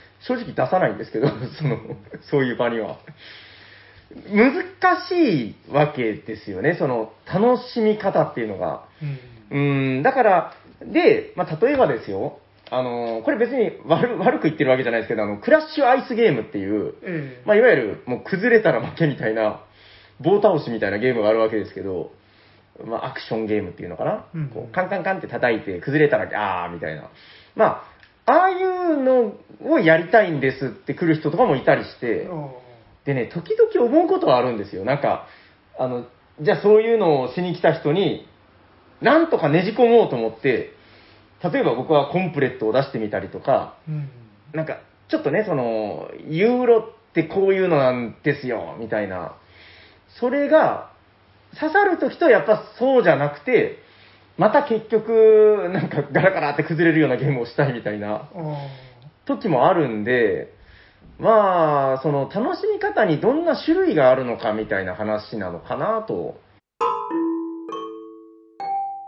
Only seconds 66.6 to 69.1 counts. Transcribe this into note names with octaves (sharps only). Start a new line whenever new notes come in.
G#4 A#4 A5 B5 C6 D#6
E4
A4 C#6
G5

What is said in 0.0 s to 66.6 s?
正直出さないんですけど、 その、そういう場には。難しいわけですよね、その、楽しみ方っていうのが。うんうん、だから、で、まあ、例えばですよ、あの、これ別に悪悪く言ってるわけじゃないですけど、あの、クラッシュアイスゲームっていう、ええまあ、いわゆる、もう崩れたら負けみたいな、棒倒しみたいなゲームがあるわけですけど、まあ、アクションゲームっていうのかな、うんこうカンカンカンって叩いて、崩れたら、あーみたいな。まあ、ああいうのをやりたいんですって来る人とかもいたりして、あでね、時々思うことはあるんですよ。なんか、あの、じゃあそういうのをしに来た人に、なんとかねじ込もうと思って、例えば僕はコンプレットを出してみたりとか、ーうんなんか、ちょっとね、その、ユーロってこういうのなんですよ、みたいな。それが、刺さるときとやっぱそうじゃなくて、また結局、なんかガラガラって崩れるようなゲームをしたいみたいなあ時もあるんで、まあ、その楽しみ方にどんな種類があるのかみたいな話なのかなと